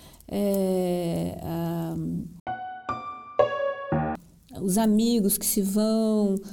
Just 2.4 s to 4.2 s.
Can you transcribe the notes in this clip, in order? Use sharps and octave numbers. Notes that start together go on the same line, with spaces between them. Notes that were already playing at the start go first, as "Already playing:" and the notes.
F#5
D6
C#5
D#2